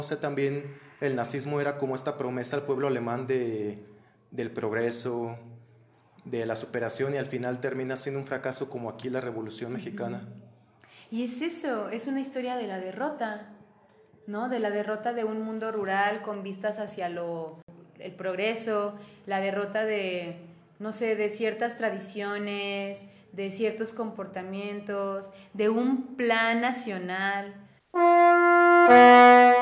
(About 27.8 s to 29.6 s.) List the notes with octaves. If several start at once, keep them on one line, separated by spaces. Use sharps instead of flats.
F4
B3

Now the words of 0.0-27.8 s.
O sea, también el nazismo era como esta promesa al pueblo alemán de, del progreso, de la superación y al final termina siendo un fracaso como aquí la Revolución Mexicana. Y es eso, es una historia de la derrota, ¿no? De la derrota de un mundo rural con vistas hacia lo, el progreso, la derrota de, no sé, de ciertas tradiciones, de ciertos comportamientos, de un plan nacional.